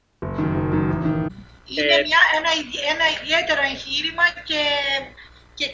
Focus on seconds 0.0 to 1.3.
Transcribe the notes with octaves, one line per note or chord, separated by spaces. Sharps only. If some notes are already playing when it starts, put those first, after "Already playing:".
F#1
F#2 D#3
F#1
F#2 D#3
A1
D#3